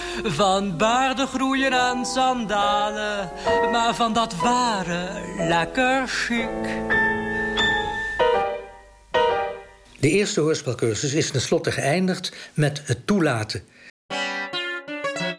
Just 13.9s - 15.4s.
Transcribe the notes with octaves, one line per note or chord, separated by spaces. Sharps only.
G3 B3 C#4
F4
D4
C#5
F3 E5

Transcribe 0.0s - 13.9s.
Van baarden groeien en sandalen. Maar van dat ware, lekker chic. De eerste hoorspelcursus is tenslotte geëindigd met het toelaten